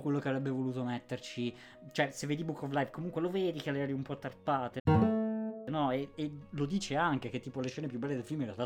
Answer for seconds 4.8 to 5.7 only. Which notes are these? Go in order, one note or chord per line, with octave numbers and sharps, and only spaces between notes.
D#3
A2
A3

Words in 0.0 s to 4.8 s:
quello che avrebbe voluto metterci, cioè se vedi Book of Life comunque lo vedi che le eri un po' tarpate,